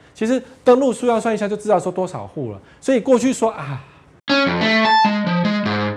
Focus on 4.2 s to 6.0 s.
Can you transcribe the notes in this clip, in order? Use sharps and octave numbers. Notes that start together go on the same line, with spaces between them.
C#4
F2
A3
A5
G#3
F3
G#3
G#2